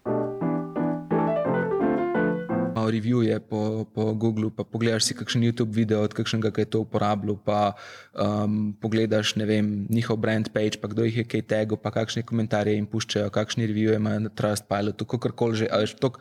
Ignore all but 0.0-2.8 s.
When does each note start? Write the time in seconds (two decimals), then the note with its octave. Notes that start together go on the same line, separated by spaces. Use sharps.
0.06 B2 A3 D4 G4
0.41 E3 B3 D4
0.76 E3 B3 D4
1.11 E3 A3 D4 G4
1.18 A4
1.27 E5
1.36 D5
1.45 C3 F3 A3 C4 C5
1.54 B4
1.62 A4
1.71 G4
1.79 D3 A3 C4 F4
1.98 F4
2.14 D3 F3 A3 B4
2.49 A2 F3 B3 C5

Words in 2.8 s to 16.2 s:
malo reviewje po, po Googlu, pa pogledaš si kakšen YouTube video od kakšnega, ki je to uporabljal, pa um, pogledaš vem, njihov brand page, pa kdo jih je kaj tego, pa kakšne komentarje jim puščajo, kakšne reviewje imajo na Trustpilotu, kakorkoli že. Veš,